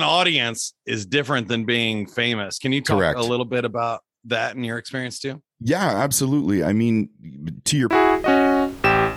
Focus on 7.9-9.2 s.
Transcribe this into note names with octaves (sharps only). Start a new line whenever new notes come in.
E4 F#4 G#4
C#4 F#4 D#5
A1 G4 E7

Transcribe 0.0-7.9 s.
audience is different than being famous. Can you talk Correct. a little bit about that in your experience too? Yeah, absolutely. I mean, to your